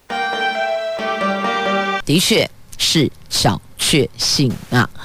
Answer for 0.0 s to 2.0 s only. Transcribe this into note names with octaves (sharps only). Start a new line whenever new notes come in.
A#3 G5
A3
E5
A3 G4
G3
A#3 G4
G3